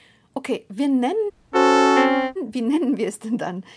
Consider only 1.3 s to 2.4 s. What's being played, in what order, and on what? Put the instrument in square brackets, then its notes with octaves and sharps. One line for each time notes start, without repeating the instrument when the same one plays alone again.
[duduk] C#4 [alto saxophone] F#4 [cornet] A4 [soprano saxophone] C5
[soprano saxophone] C4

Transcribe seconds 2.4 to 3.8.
wie nennen wir es denn dann?